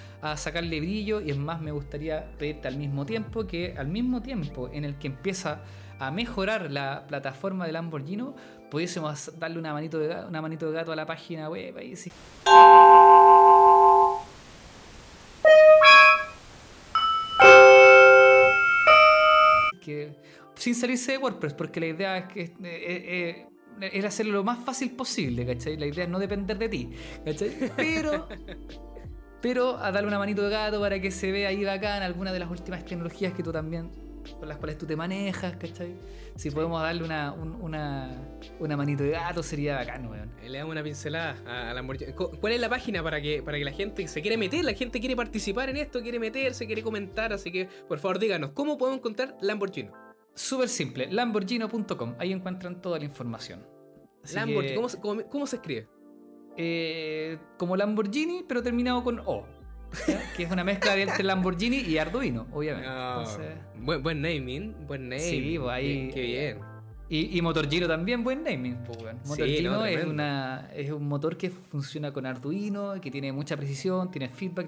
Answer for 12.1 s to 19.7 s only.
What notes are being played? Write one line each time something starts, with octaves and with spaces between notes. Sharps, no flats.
G4 F5 G#5 A5 C6
D#5
C#6 E6 G#6 D7 D#7
E6
G4 C5 G5 F6 C#7 E7
D#5 D#6 E6 D7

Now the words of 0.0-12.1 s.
a sacarle brillo. Y es más, me gustaría pedirte al mismo tiempo que al mismo tiempo en el que empieza a mejorar la plataforma de Lamborghini, pudiésemos darle una manito de gato, una manito de gato a la página web si